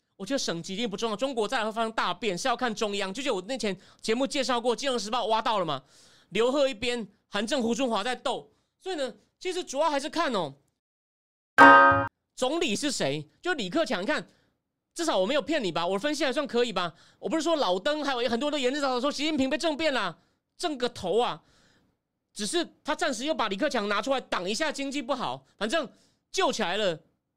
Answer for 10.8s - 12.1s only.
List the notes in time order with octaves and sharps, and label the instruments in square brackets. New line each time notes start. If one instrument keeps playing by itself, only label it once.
[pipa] C#3 C#4 F4 [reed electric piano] A#5 D#6 G6